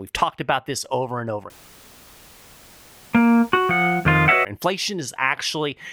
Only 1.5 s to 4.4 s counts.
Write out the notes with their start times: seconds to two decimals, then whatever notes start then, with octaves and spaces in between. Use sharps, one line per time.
3.15 A#3
3.53 F#4
3.69 F3 F#5
4.05 F2 D#3 F4
4.28 F#4 B4 C#5 D#5 E5 F#5